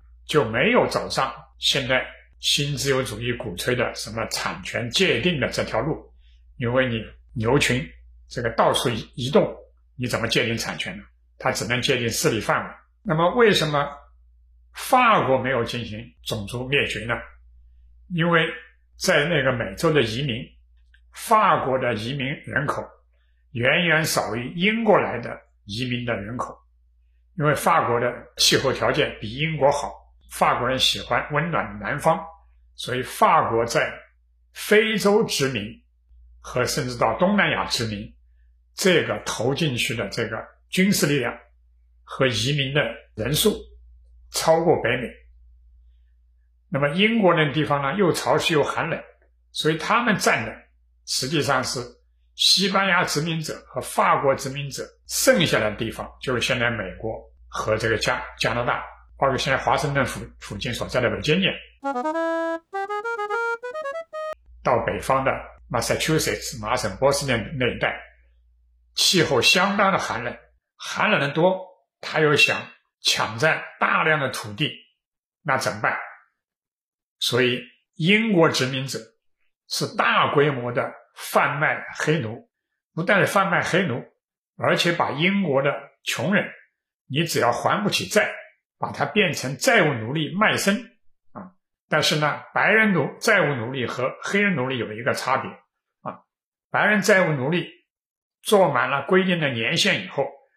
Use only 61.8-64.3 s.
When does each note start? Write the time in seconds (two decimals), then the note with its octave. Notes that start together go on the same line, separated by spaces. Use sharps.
61.84 C#4
61.94 B3
62.04 D#4
62.13 E4
62.74 G4
62.89 G#4
63.04 A#4
63.18 G#4
63.29 G#4
63.33 A#4
63.64 B4
63.74 D#5
63.84 C#5
63.93 E5
64.14 D#5